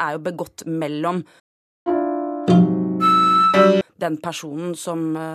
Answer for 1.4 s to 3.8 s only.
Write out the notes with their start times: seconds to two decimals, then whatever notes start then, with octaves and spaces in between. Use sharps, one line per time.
1.86 D4 E4 F4
2.48 A#1 G#2 C3 F#3 F4
3.01 E6
3.54 F#3 G3 D4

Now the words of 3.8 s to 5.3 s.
den personen som,